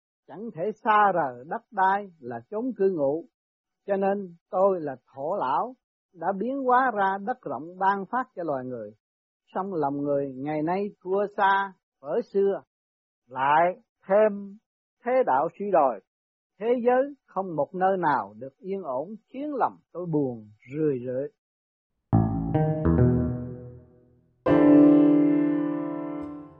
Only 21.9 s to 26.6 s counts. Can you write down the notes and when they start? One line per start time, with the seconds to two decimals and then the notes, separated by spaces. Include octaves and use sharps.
22.13 A1
22.55 D#3
22.85 E2
22.98 B2
24.46 D3 E3 D4 E4 G4 C5